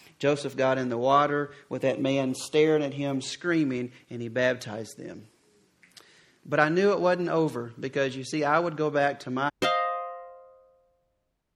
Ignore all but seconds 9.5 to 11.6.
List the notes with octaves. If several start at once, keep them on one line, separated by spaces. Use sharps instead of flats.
C5 D#5 F5